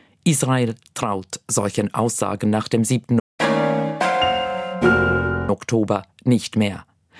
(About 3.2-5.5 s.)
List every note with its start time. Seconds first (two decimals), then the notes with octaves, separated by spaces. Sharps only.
3.40 D#3 A3 A#3 C#4 C#5 D5
4.01 F#3 C5 F5 F#5
4.22 F7
4.82 F1 F#4 A#4 F6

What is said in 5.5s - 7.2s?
Oktober nicht mehr.